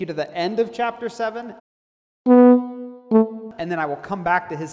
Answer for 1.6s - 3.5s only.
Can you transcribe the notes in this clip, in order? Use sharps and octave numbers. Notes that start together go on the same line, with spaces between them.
B3
A3